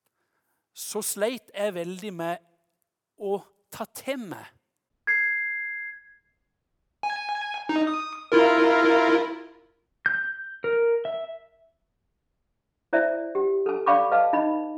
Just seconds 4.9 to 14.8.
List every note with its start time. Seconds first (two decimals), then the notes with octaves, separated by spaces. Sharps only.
5.07 G#6 C7
7.03 G#5
7.69 D#4
7.87 D#6
8.32 E4 F4 A#4
10.06 G6
10.64 A#4
11.05 E5
12.93 E4 C5 D5 E5
13.35 G4
13.66 A4 G#5
13.86 D5 F5 G5 B5 C#6 D6
14.12 B4 D#5 F5 A5
14.33 D#4 D#5 B5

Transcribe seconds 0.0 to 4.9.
så sleit jeg veldig med å ta til meg